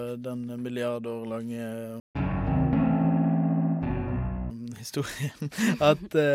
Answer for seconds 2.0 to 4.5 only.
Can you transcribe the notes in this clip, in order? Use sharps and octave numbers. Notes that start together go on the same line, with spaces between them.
G#1 F#2 C#3
C#2 C3 D#3 C4
E3 A3 C4 C#4
F#1 B2
B1